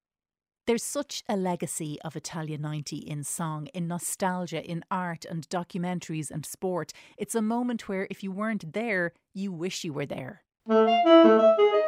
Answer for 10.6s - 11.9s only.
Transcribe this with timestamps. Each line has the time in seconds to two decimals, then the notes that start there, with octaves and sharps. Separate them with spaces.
10.69 A3
10.87 F5
11.05 E4
11.24 A3
11.38 E5
11.58 G#4
11.73 D#5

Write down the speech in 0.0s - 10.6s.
There's such a legacy of Italia 90 in song, in nostalgia, in art and documentaries and sport. It's a moment where if you weren't there, you wish you were there,